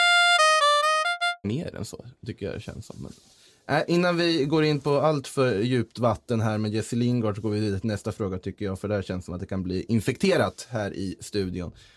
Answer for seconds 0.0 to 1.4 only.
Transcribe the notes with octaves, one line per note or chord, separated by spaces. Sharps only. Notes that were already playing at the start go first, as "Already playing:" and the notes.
Already playing: F5
D#5
D5
D#5
F5
F5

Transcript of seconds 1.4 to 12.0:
mer än så, tycker jag det känns som. Men... Äh, innan vi går in på allt för djupt vatten här med Jesse Lingard så går vi vidare till nästa fråga tycker jag, för det här känns som att det kan bli infekterat här i studion.